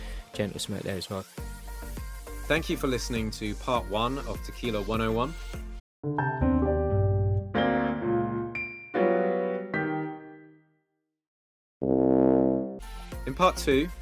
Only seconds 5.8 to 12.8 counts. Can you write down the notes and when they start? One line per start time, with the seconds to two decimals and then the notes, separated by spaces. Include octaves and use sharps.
6.04 D3
6.18 C3 A5 G6
6.41 D#2 B3 C4 D4
6.62 G4 D5
6.90 A#1 G2
7.54 D2 A#3 C4 D5 G7
8.01 C#2 A#2
8.55 D7
8.94 F#3 G3 B3 F4 F#4
9.74 D#3 G4 G6 B6
11.83 C2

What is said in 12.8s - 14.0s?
In part two,